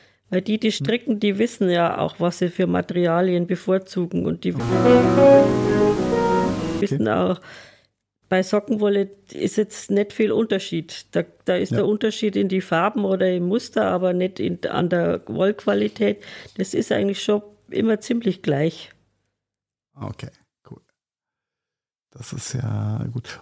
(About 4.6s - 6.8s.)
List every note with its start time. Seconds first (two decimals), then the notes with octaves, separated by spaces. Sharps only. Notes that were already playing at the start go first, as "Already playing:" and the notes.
Already playing: A#2
4.69 F#3 B3 E4
4.85 A#2 B3
5.01 F#3 B3 E4
5.17 B2 C#4
5.33 G#3 D#4 G#4
5.49 B2
5.65 G#3 D#4 G#4
5.80 D#3 G#4
5.96 F#3 B3
6.11 D#3 A#4
6.27 F#3 B3
6.43 G#2
6.59 E3 A#3